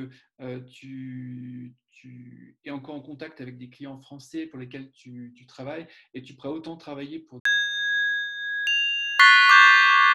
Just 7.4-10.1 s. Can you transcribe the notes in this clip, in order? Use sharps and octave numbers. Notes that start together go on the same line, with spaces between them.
G#6
F7
C#6 F#6 A6 B6 C7 G7
D6 G6 G#6